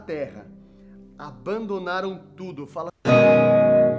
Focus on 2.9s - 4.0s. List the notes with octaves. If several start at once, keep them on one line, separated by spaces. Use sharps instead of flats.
F#2 B2 D#3 G#3 C#4 D#5